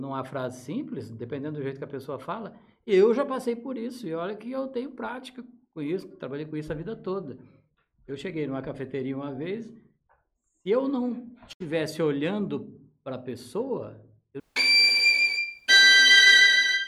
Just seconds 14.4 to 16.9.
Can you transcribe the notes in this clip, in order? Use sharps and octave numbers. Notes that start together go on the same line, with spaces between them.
D7
G6 B6